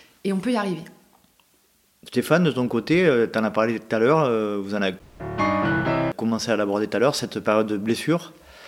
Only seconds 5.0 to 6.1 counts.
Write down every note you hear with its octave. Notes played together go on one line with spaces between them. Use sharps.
D1
G2 D4 D#4 G#5 C#6 C7
G1 C2 E3 F#6
C3 E3 C#5 D#5 E5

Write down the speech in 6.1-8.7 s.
commencé à l'aborder tout à l'heure, cette période de blessure.